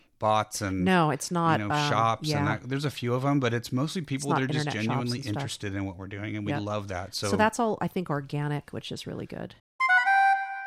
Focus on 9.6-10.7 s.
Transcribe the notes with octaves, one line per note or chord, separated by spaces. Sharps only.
C6
F#5
B5
G5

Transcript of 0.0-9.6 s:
bots and No, it's not. you know um, shops yeah. and that, there's a few of them, but it's mostly people not that are just genuinely interested in what we're doing, and we Yep. love that. So, So that's all I think organic, which is really good.